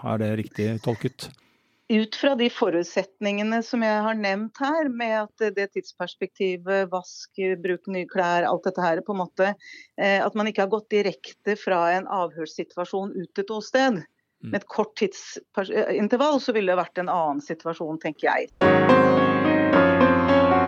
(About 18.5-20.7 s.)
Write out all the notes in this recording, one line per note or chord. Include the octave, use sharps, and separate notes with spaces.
G#2 D#3 F#3 C#4 C#5
C4 C5
C#4 C#5
D#4 D#5
F#2 F3 C#4 C#5
C4 C5
C#4 C#5
F#4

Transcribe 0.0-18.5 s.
Er det riktig tolket? Ut fra de forutsetningene som jeg har nevnt her, med at det tidsperspektivet, vask, bruk nye klær, alt dette her, på en måte, eh, at man ikke har gått direkte fra en avhørssituasjon ut til et åsted. Mm. Med et kort tidsintervall så ville det vært en annen situasjon, tenker jeg.